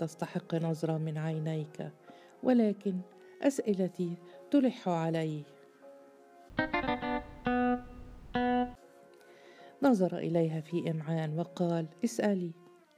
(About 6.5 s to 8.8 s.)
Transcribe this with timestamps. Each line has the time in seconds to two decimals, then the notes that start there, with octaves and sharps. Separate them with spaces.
6.59 C4 D#4
6.74 D4 F4
6.83 C4
6.88 B3 D4
7.02 B3 D4
7.47 B3
8.35 B3